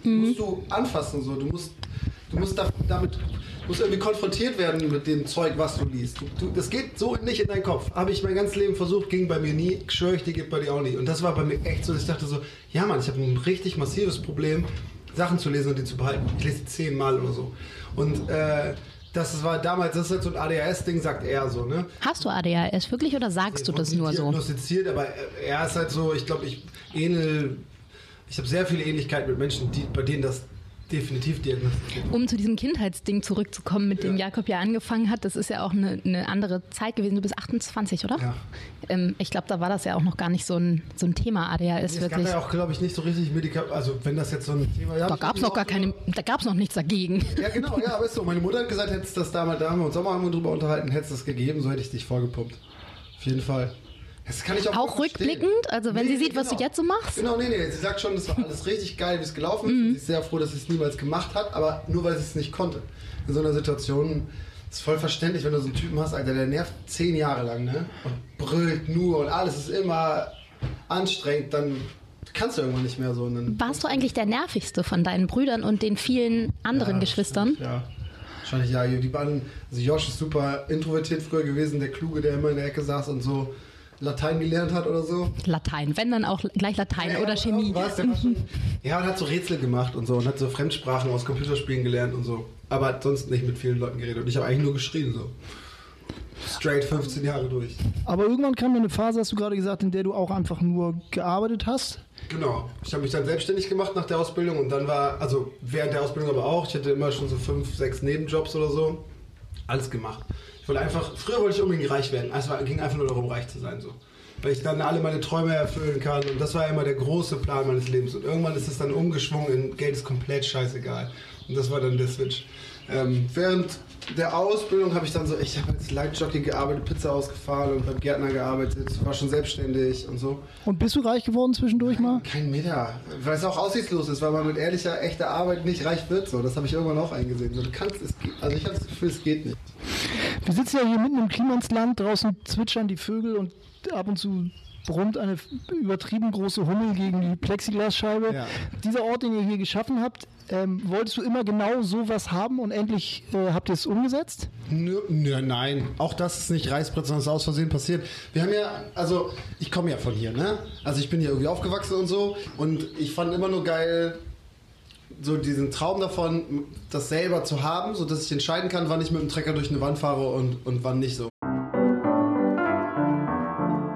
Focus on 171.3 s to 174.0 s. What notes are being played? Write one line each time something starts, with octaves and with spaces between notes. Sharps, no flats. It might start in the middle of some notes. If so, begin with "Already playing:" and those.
C2
B2 G3 B3
A2 D4
G3 B3
F4
G2 E4
D3 F3
E2
D3 F3 A3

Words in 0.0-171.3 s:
Die musst du anfassen so. Du musst, du musst da, damit musst irgendwie konfrontiert werden mit dem Zeug, was du liest. Du, du, das geht so nicht in deinen Kopf. Habe ich mein ganzes Leben versucht, ging bei mir nie. Schwöre ich dir, geht bei dir auch nie. Und das war bei mir echt so, dass ich dachte so, ja Mann, ich habe ein richtig massives Problem, Sachen zu lesen und die zu behalten. Ich lese zehnmal oder so. Und äh, das war damals, das ist halt so ein ADHS-Ding, sagt er so, ne? Hast du ADHS wirklich oder sagst du das nur so? diagnostiziert, aber er ist halt so, ich glaube, ich ähnel, ich habe sehr viele Ähnlichkeiten mit Menschen, die, bei denen das definitiv diagnostiziert wird. Um zu diesem Kindheitsding zurückzukommen, mit dem Ja. Jakob ja angefangen hat, das ist ja auch eine, eine andere Zeit gewesen. Du bist 28, oder? Ja. Ähm, ich glaube, da war das ja auch noch gar nicht so ein, so ein Thema ADHS Es gab wirklich. ja auch, glaube ich, nicht so richtig Medikamente, also wenn das jetzt so ein Thema Da gab es noch gar keine, da gab es noch nichts dagegen. Ja, genau, ja, aber ist so. Meine Mutter hat gesagt, hättest das damals, da haben wir uns mal drüber unterhalten, hättest das gegeben, so hätte ich dich vollgepumpt. Auf jeden Fall. Das kann ich auch, Auch rückblickend? Also wenn sie sieht, was du genau. jetzt so machst? Genau, nee, nee. Sie sagt schon, das war alles richtig geil, wie es gelaufen ist. Mhm. Sie ist sehr froh, dass sie es niemals gemacht hat, aber nur weil sie es nicht konnte. In so einer Situation ist voll verständlich, wenn du so einen Typen hast, Alter, der nervt zehn Jahre lang, ne? Und brüllt nur und alles ist immer anstrengend, dann kannst du irgendwann nicht mehr so. Dann Warst du eigentlich der nervigste von deinen Brüdern und den vielen anderen Ja, Geschwistern? Ja. Wahrscheinlich ja. Die beiden, also Josh ist super introvertiert früher gewesen, der Kluge, der immer in der Ecke saß und so Latein gelernt hat oder so. Latein, wenn dann auch gleich Latein oder Chemie. Irgendwas, der war schon, ja, und hat so Rätsel gemacht und so und hat so Fremdsprachen aus Computerspielen gelernt und so. Aber hat sonst nicht mit vielen Leuten geredet. Und ich habe eigentlich nur geschrien so. Straight 15 Jahre durch. Aber irgendwann kam dann eine Phase, hast du gerade gesagt, in der du auch einfach nur gearbeitet hast. Genau. Ich habe mich dann selbstständig gemacht nach der Ausbildung und dann war, also während der Ausbildung aber auch, ich hatte immer schon so fünf, sechs Nebenjobs oder so. Alles gemacht. Wollte einfach, früher wollte ich unbedingt reich werden. Es war, ging einfach nur darum, reich zu sein. So. Weil ich dann alle meine Träume erfüllen kann und das war immer der große Plan meines Lebens. Und irgendwann ist es dann umgeschwungen in Geld ist komplett scheißegal. Und das war dann der Switch. Ähm, während der Ausbildung habe ich dann so, ich habe als Leitjockey gearbeitet, Pizza ausgefahren und beim Gärtner gearbeitet, war schon selbstständig und so. Und bist du reich geworden zwischendurch mal? Kein Meter, weil es auch aussichtslos ist, weil man mit ehrlicher, echter Arbeit nicht reich wird. So, das habe ich irgendwann auch eingesehen. So, du kannst, es, also ich habe das Gefühl, es geht nicht. Wir sitzen ja hier mitten im Klimansland, draußen zwitschern die Vögel und ab und zu brummt eine übertrieben große Hummel gegen die Plexiglasscheibe. Ja. Dieser Ort, den ihr hier geschaffen habt, ähm, wolltest du immer genau sowas haben und endlich äh, habt ihr es umgesetzt? Nö, nö, nein, auch das ist nicht Reißbrett, sondern ist aus Versehen passiert. Wir haben ja, also ich komme ja von hier, ne? Also ich bin hier irgendwie aufgewachsen und so und ich fand immer nur geil, so diesen Traum davon, das selber zu haben, so dass ich entscheiden kann, wann ich mit dem Trecker durch eine Wand fahre und, und wann nicht so.